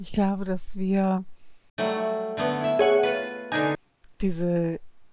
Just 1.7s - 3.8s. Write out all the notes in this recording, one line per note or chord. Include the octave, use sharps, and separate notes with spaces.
F#3 G3 A3
D3 A3 B3
E4 E5
G#4 C#5 F#5
F4 B4
D3 D4 D#4 G#5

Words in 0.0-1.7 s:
Ich glaube, dass wir